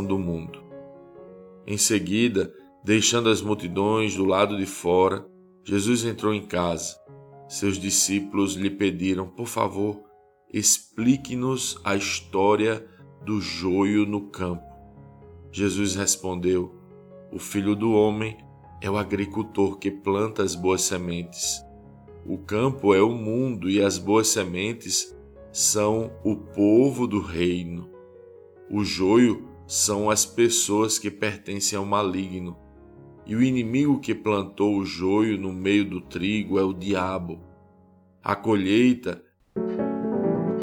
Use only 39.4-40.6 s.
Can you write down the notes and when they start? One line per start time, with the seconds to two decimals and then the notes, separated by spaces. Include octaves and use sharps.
39.56 F#3 A3
39.79 A3 C#4
40.03 A3
40.12 G3 B3
40.23 E3 G3
40.35 E3 G3
40.46 F#3 A3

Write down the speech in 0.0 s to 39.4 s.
do mundo. Em seguida, deixando as multidões do lado de fora, Jesus entrou em casa. Seus discípulos lhe pediram, por favor, explique-nos a história do joio no campo. Jesus respondeu: O filho do homem é o agricultor que planta as boas sementes. O campo é o mundo e as boas sementes são o povo do reino. O joio são as pessoas que pertencem ao maligno. E o inimigo que plantou o joio no meio do trigo é o diabo. A colheita